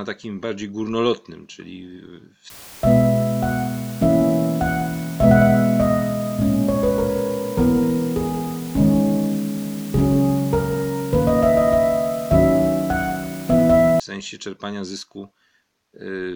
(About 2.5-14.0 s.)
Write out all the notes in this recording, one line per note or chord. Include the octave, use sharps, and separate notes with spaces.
B2 G#3 B3 E5
F#5
E3 A#3 C#4 E5
F#5
B2 G#3 B3 E5
F#5
E5
D#5
A#2 G#3 C#4
C#5
B4
A#4
E3 B3 A#4
G#4
D#3 G#3 C#4
C#3 F#3 C#4 G#4
A#4
D#3 A#3 C#4 B4
D#5
E5
D#5
E5
D#3 F#3 C#4 E5
F#5
E3 B3 E5
E5